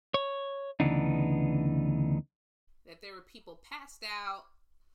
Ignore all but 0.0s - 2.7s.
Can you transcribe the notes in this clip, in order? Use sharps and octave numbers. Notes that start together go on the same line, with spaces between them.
C#5
D2 C#3 E3 B3 D4 D#4